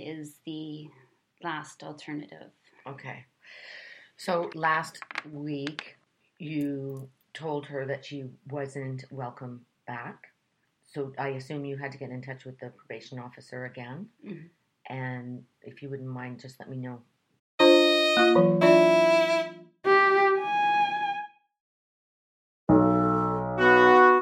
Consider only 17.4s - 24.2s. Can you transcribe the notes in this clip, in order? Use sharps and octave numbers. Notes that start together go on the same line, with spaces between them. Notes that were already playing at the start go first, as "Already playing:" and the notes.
D4 F4 C5 D#5
A#3 F4
E3 F#3
D4 E4 F4 D5
G4
G#5
B1 A4
B3 F#4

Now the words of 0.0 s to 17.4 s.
is the last alternative. Okay. So last week you told her that she wasn't welcome back. So I assume you had to get in touch with the probation officer again. Mhm. And if you wouldn't mind, just let me know.